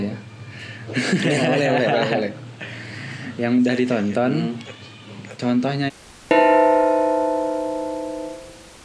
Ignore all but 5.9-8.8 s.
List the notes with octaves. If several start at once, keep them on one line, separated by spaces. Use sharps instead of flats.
D#4 E4 B4 C5 E5 A5